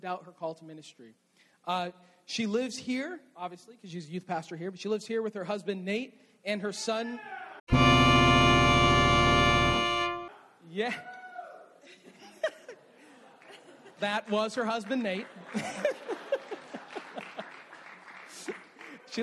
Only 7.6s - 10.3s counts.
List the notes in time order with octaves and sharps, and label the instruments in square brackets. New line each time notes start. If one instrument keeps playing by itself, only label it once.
[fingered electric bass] D#1 C3 B3 [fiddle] F4 D5